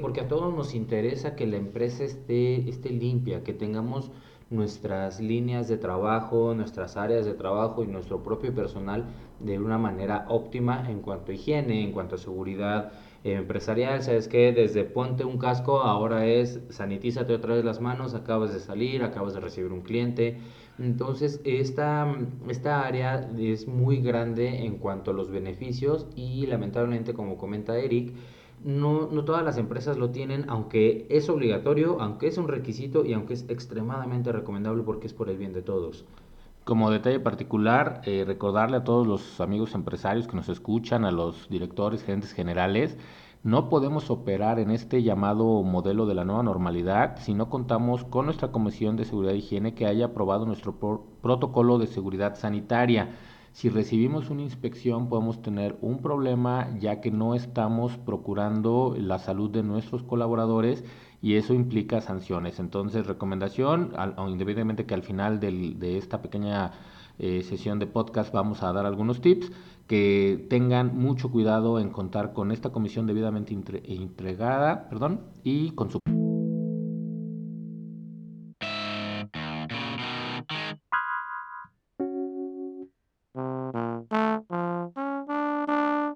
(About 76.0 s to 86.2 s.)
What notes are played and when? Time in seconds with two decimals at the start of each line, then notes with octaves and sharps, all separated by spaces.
76.06 E3 A3
78.62 G#2 E5
79.35 D#2
79.71 A#2 C#3
79.99 B2 D#3
80.51 D#3 G#3
80.92 B5 C6 D#6 F6 F#6 G#6
82.00 C#4 F#4
83.36 C3
83.74 A#2
84.12 A3
84.51 F3
84.97 C#4
85.28 D4
85.68 D4